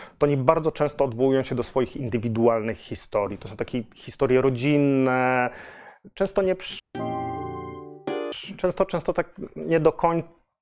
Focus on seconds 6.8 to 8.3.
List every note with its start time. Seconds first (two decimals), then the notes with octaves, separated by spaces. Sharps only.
6.95 F2 A#2 E3 C#4 G4 D#5 C6
7.36 D3 F#4
8.07 D4 F4 G4 G#4 A#4 D5 F#5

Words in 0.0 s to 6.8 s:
to oni bardzo często odwołują się do swoich indywidualnych historii. To są takie historie rodzinne, często, nie,